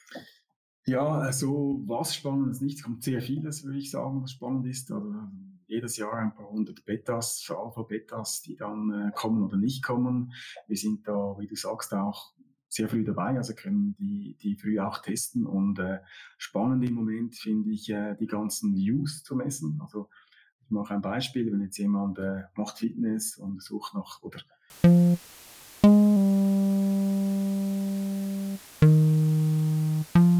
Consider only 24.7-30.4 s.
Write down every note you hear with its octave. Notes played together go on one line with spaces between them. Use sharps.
F3
G#3
G3
D#3
F3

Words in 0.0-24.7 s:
Ja, also was spannend ist nicht, es kommt sehr vieles, würde ich sagen, was spannend ist. Also jedes Jahr ein paar hundert Betas, Alpha-Betas, die dann äh, kommen oder nicht kommen. Wir sind da, wie du sagst, auch sehr früh dabei, also können die, die früh auch testen. Und äh, spannend im Moment finde ich äh, die ganzen Views zu messen. Also ich mache ein Beispiel, wenn jetzt jemand äh, macht Fitness und sucht noch oder